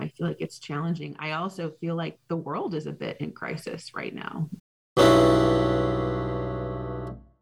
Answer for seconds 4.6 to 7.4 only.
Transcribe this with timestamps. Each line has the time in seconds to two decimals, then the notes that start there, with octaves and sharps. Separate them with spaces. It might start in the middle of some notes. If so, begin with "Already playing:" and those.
4.97 B1 G2 C#4 D4 E4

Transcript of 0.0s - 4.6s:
I feel like it's challenging. I also feel like the world is a bit in crisis right now.